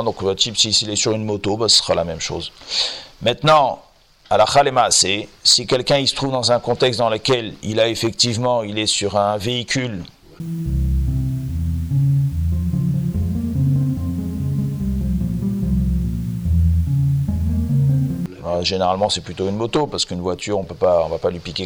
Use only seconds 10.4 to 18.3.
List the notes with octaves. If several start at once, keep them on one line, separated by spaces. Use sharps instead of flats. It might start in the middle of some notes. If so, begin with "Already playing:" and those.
Already playing: E3
C2
C3
E2
C#3
E2
F3
C#3 F3
F3
F2 G#3
A#3
C#3 C4
C4
F2 C4
G#3
C#3 G#3
G#3
C2 G3
F3
A#2 F3
G3
C2 F3
A#2
E2
C#3
E2 G#3
A#3
C#3 A#3
C4
F3